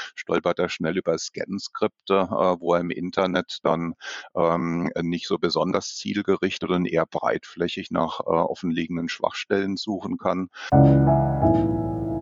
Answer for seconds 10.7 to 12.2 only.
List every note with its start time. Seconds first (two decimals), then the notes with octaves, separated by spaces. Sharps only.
10.72 C#2 C#3 E3 D5 F#5
11.07 E5 G#5
11.42 B1 A2 E3 E5 G#5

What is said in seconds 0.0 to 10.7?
stolpert er schnell über Scan-Skripte, äh, wo er im Internet dann ähm, nicht so besonders zielgerichtet und eher breitflächig nach äh, offenliegenden Schwachstellen suchen kann.